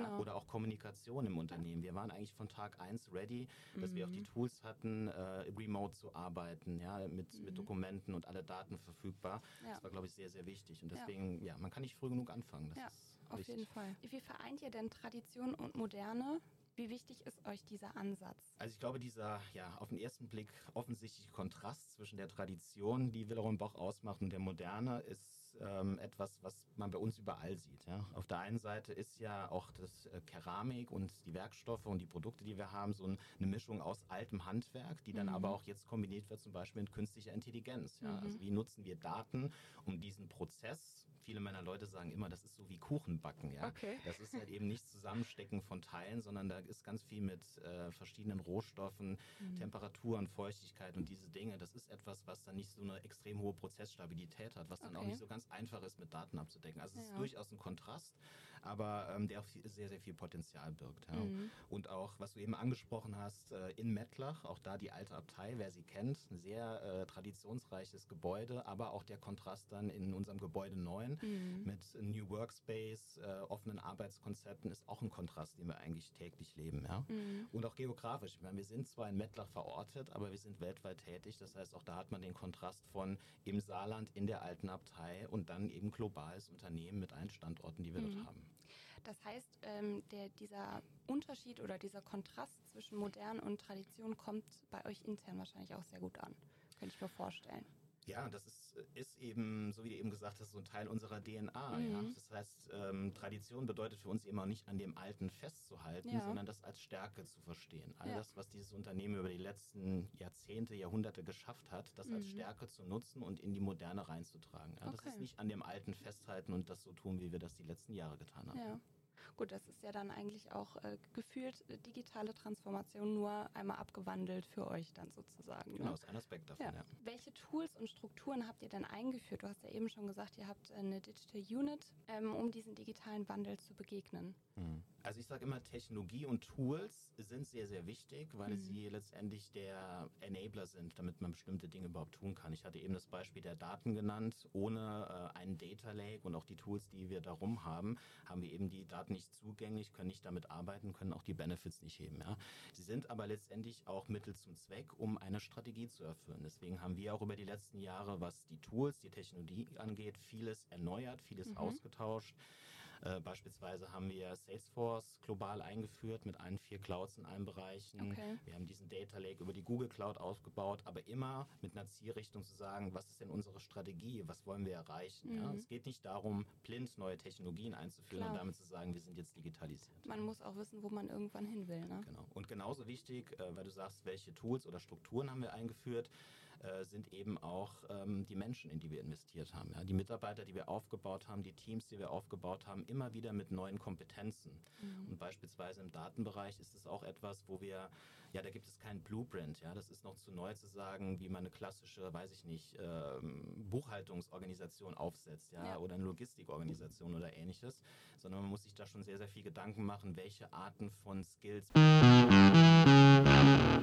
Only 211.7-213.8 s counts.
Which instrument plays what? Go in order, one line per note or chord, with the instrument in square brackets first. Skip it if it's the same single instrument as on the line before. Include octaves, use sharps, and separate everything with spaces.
[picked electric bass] D#3
B2
G2
E3
C#3
C#2
C#3
D#1